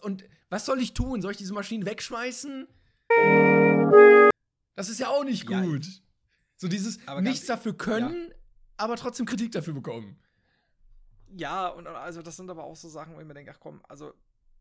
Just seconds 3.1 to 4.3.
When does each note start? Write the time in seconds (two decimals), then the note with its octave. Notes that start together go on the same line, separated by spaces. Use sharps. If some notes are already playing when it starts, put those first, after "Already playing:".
Already playing: A#4
3.18 G#2 D#3 G3 A#3 C#4
3.91 A#2 G3 A#3 C#4 G#4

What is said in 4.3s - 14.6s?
Das ist ja auch nicht Ja, gut. so dieses nichts dafür können, aber trotzdem Kritik dafür bekommen. Ja, und also das sind aber auch so Sachen, wo ich mir denke, ach komm, also,